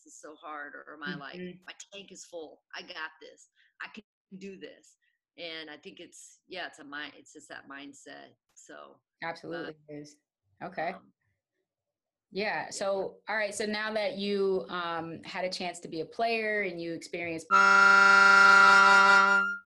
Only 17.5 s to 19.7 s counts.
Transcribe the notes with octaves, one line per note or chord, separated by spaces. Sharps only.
G3 E6 F6